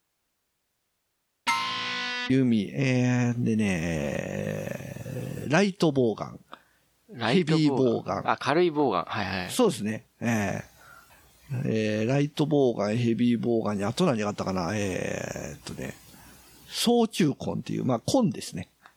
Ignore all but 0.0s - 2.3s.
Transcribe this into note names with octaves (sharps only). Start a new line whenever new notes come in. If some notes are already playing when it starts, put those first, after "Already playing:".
B3 A#5 C6 E6 C7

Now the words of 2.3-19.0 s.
弓、えー、でね、ライトボウガン。ライトヘビーボウガンあ、軽いボウガン。はいはい。そうですね。えーえーライトボウガン、ヘビーボウガンに、あと何があったかなえーっとね、総中根っていう、まあ、根ですね。